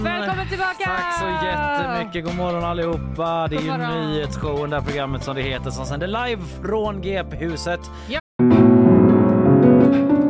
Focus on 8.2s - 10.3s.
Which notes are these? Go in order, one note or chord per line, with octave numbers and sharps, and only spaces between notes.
B2
A2
B2
F#2
G#2
F#3
C#3
B3
C#4
D4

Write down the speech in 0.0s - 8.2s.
Välkommen tillbaka! Tack så jättemycket. God morgon allihopa. Det är ju nyhetsshowen, det här programmet som det heter, som sänder live från GP-huset Ja.